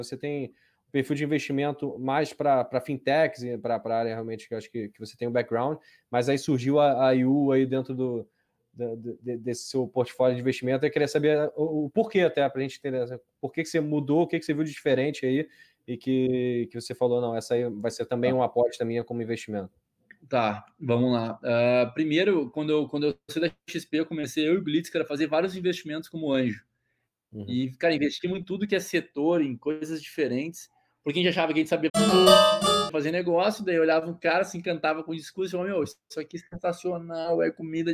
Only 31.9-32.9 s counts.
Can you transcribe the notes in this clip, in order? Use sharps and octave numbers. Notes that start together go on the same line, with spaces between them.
A3 E4 E5
F3 F#3
D#4 C5 D5 D#5 A5 B5
G#4 D5 F5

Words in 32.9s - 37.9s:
fazer negócio, daí olhava um cara, se encantava com o discurso e falava, meu, isso aqui é sensacional, é comida